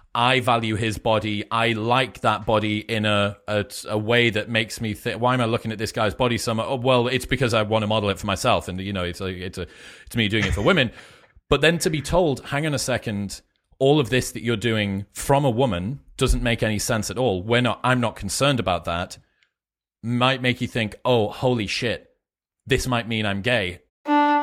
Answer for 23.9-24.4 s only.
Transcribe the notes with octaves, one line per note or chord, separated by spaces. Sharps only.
D4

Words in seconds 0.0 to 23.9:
I value his body. I like that body in a, a, a way that makes me think, why am I looking at this guy's body so much? Oh, well, it's because I want to model it for myself. And, you know, it's a, it's a, it's me doing it for women. But then to be told, hang on a second, all of this that you're doing from a woman doesn't make any sense at all. We're not, I'm not concerned about that might make you think, oh, holy shit this might mean I'm gay.